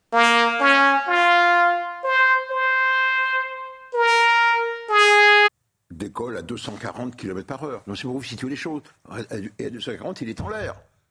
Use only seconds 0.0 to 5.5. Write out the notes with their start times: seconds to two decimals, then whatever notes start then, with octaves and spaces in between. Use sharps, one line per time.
0.12 A#3
0.60 C#4
1.08 F4
2.04 C5
2.51 C5
3.94 A#4
4.89 G#4